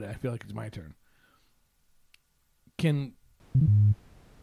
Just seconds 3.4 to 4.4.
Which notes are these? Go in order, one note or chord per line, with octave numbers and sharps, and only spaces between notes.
C3
D#3
G#2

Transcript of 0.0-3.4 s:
I feel like it's my turn, can